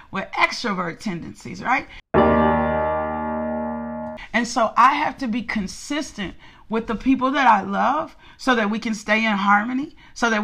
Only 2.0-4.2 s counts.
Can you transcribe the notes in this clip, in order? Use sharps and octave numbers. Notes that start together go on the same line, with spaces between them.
D#2 G4 D5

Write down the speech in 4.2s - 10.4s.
And so I have to be consistent with the people that I love so that we can stay in harmony, so that